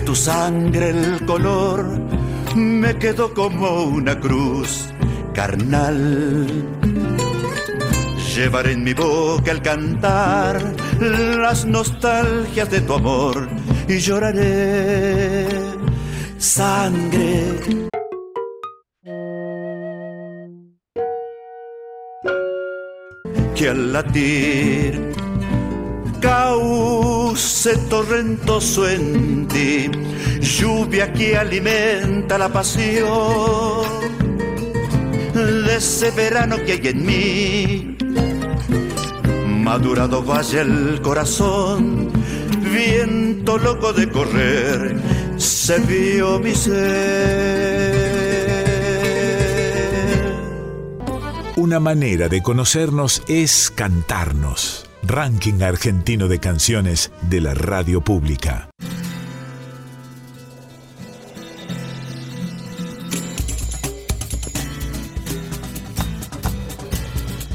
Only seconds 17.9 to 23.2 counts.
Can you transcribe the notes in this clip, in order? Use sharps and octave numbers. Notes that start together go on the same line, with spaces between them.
G#4 A4 F5 F#5
F#4
G4 A#4 B5
D#6
F3 D#5
A#4 F#5
F#4 C#5 F6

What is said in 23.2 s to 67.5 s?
que al latir cauce torrentoso en ti, lluvia que alimenta la pasión de ese verano que hay en mí. Madurado vaya el corazón, viento loco de correr, se vio mi ser. Una manera de conocernos es cantarnos. Ranking argentino de canciones de la radio pública.